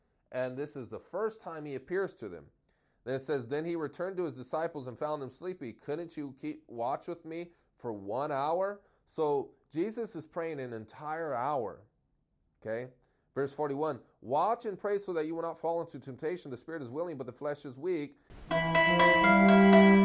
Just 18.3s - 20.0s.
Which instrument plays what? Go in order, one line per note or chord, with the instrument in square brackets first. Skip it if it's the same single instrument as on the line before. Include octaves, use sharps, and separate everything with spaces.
[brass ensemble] E3 [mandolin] E4
[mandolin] E4
[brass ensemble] F3
[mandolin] E4
[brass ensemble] G3 [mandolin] F5
[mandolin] E4
E4